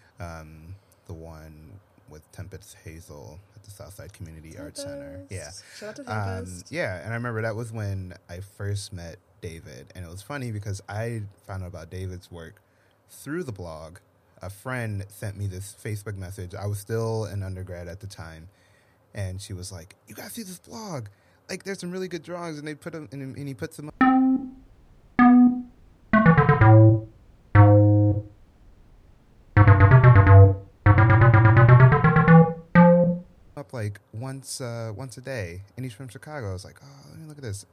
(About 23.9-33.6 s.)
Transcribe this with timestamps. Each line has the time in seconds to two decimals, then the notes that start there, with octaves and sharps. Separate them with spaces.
24.01 C4
25.19 B3
26.13 A3
26.26 E3
26.38 D3
26.49 D3
26.61 A2
27.55 G#2
29.57 G#2
29.67 G2
29.80 G2
29.91 C3
30.03 B2
30.15 G2
30.27 G2
30.86 G#2
30.98 A2
31.10 A2
31.21 A#2
31.34 A2
31.45 A2
31.57 A#2
31.68 B2
31.80 C3
31.92 D3
32.04 D#3
32.16 D#3
32.28 E3
32.75 F3